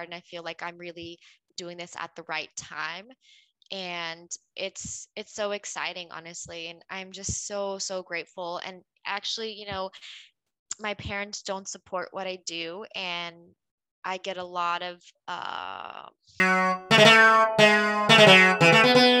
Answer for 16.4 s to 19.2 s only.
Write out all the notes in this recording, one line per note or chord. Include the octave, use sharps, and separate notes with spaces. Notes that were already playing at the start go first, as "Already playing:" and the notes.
Already playing: F#3
A3
G#3
A3
G#3
A3
G#3
F#3
E3
A3
B3
B3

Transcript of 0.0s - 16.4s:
And I feel like I'm really doing this at the right time and it's it's so exciting honestly and i'm just so so grateful and actually you know my parents don't support what i do and i get a lot of uh